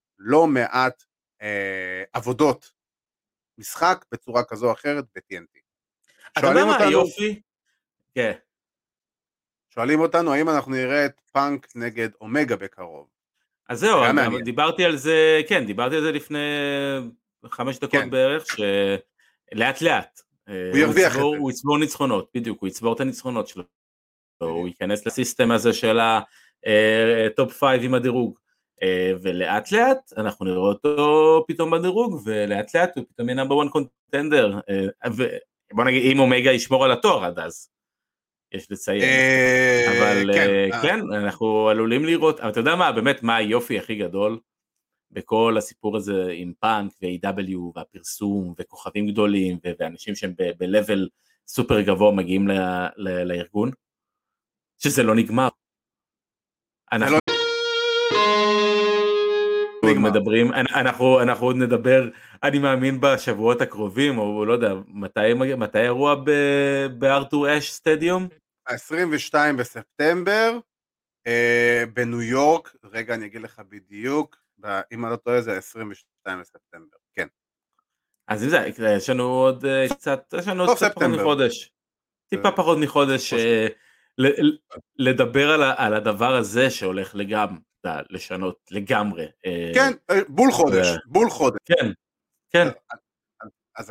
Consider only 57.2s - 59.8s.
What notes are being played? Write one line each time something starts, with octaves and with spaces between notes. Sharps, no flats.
A#4
G#4 C6